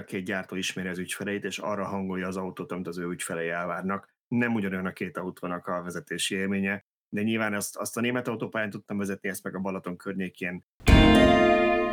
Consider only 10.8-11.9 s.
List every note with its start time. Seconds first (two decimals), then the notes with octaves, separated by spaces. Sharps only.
10.88 D#3 A3 B3 C4 D#4 F4
11.15 D#5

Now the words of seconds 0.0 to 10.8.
a két gyártó ismeri az ügyfeleit, és arra hangolja az autót, amit az ő ügyfelei elvárnak. Nem ugyanolyan a két autónak a vezetési élménye, de nyilván azt, azt a német autópályán tudtam vezetni, ezt meg a Balaton környékén